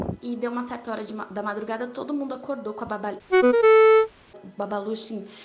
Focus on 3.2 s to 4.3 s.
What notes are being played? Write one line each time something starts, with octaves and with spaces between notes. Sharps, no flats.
F#4
B3
A#4
A4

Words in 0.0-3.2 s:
e deu uma certa hora de, da madrugada, todo mundo acordou com a